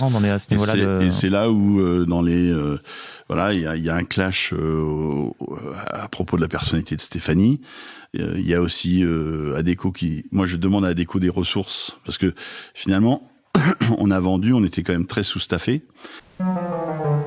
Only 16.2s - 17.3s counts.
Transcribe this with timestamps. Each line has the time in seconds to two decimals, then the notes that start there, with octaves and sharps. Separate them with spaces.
16.39 F#3
16.55 F3
16.72 E3
16.88 D#3
17.04 D3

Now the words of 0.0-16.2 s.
On en est à ce niveau-là. de- et c'est là où euh, dans les euh, voilà il y a, y a un clash euh, à propos de la personnalité de Stéphanie Euh, il y a aussi euh, Adéco qui moi je demande à Adéco des ressources parce que finalement on a vendu on était quand même très sous-staffé